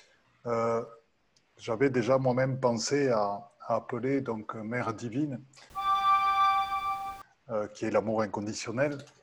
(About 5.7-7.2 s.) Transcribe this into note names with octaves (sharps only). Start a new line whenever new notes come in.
G5 D6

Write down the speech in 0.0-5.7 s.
Euh, j'avais déjà moi-même pensé à, appeler donc Mère divine,